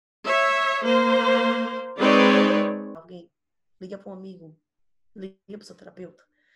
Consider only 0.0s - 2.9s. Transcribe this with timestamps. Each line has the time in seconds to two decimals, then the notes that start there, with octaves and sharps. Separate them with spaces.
0.25 C#5 E5
0.85 A#3 C5
1.98 G#3 C4 D#4 B4 C#5 D5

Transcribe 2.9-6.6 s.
alguém. Liga para um amigo, liga para o seu terapeuta.